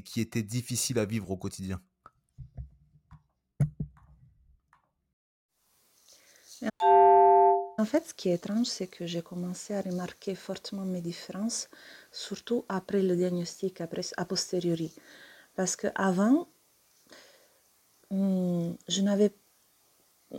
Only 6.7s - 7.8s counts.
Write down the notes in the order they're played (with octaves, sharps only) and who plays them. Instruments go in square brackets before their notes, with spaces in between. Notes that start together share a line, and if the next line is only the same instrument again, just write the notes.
[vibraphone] G4 F5 A5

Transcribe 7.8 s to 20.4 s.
en fait, ce qui est étrange, c'est que j'ai commencé à remarquer fortement mes différences, surtout après le diagnostic, après, a posteriori. Parce qu'avant, hmm, je n'avais